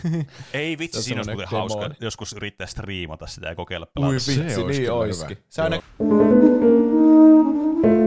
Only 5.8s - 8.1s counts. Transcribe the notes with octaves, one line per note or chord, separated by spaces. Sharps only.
A3 D4
G#3
A3
B3
D#4
D4
A#3
C#4
D4
D#4
C#4
D4
D#4
E4
A3 F4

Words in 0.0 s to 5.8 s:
Ei vitsi, Se on siinä olisi muuten hauska joskus yrittää striimata sitä ja kokeilla Ui pelata. se vitsi, olisi niin hyvä. Se aina Joo.